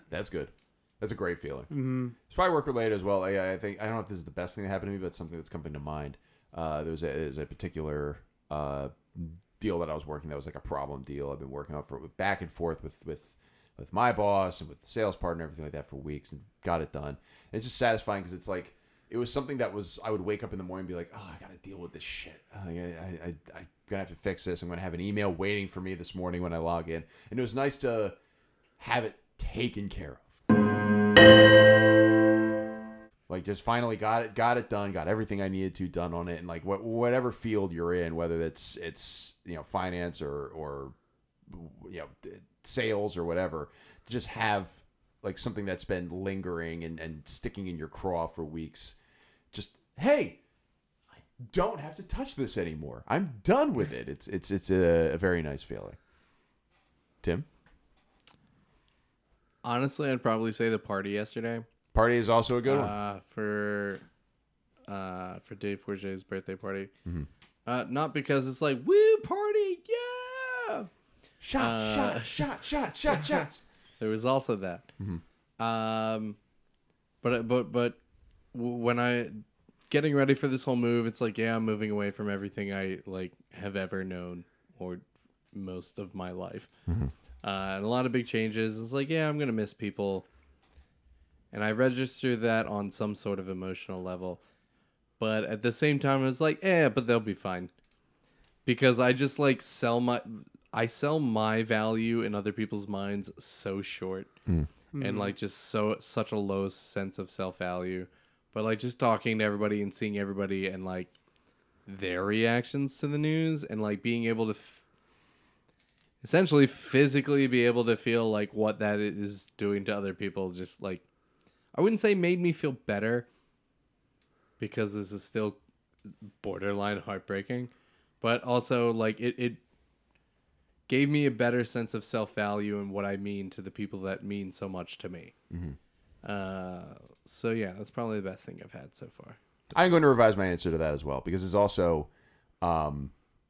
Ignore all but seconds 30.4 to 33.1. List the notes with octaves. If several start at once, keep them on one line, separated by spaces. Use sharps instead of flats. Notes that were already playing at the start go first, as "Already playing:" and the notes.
G#2
A2 C5 A#6 F#7